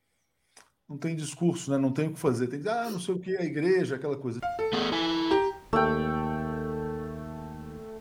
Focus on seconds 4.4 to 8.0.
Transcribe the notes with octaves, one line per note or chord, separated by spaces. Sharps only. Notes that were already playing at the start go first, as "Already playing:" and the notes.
F5
A4
A3 B3 G#4
E4 G#5
G4 A#5
D#2 A3 G5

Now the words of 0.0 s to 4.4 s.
Não tem discurso, né? Não tem o que fazer. Tem que dizer, ah, não sei o que, a igreja, aquela coisa.